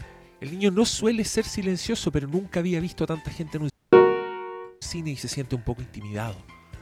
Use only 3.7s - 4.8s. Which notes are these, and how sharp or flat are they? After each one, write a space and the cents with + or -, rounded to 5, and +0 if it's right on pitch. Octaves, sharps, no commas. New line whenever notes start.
F#4 +0 A#4 +0